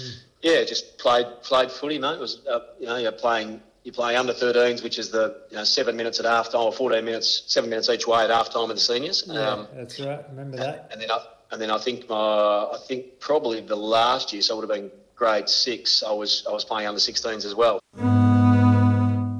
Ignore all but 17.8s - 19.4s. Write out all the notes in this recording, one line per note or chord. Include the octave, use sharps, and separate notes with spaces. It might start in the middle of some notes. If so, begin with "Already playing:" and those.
G#2 B3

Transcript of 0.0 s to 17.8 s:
yeah, just played played footy, mate. It was uh, you know you're playing. You play under 13s, which is the you know, seven minutes at half time, or 14 minutes, seven minutes each way at half time of the seniors. yeah, Um, that's right. Remember that? and then I, and then I think my, I think probably the last year, so it would have been grade six. I was I was playing under 16s as well.